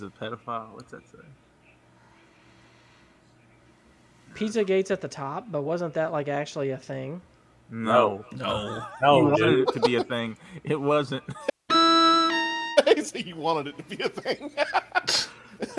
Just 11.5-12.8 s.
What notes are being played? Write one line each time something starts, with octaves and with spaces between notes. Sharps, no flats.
E4 E6
A#5